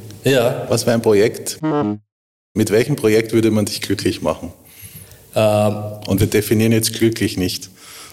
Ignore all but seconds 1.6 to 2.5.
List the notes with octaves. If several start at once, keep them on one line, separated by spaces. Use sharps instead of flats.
D#3
D3
G#2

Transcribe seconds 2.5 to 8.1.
Mit welchem Projekt würde man dich glücklich machen? Ähm, Und wir definieren jetzt glücklich nicht